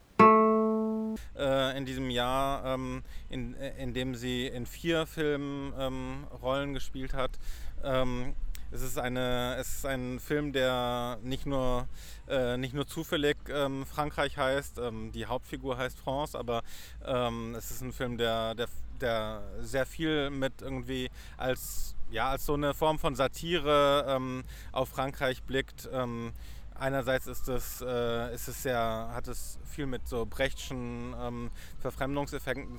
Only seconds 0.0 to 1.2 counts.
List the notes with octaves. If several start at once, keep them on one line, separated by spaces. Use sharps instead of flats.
A3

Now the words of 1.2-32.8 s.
äh, in diesem Jahr, ähm, in, in dem sie in vier Filmen Rollen gespielt hat. Es ist, eine, es ist ein Film, der nicht nur, äh, nicht nur zufällig ähm, Frankreich heißt, ähm, die Hauptfigur heißt France, aber ähm, es ist ein Film, der, der, der sehr viel mit irgendwie als, ja, als so eine Form von Satire ähm, auf Frankreich blickt ähm, Einerseits ist es, äh, ist es sehr, hat es viel mit so Brechtschen ähm, Verfremdungseffekten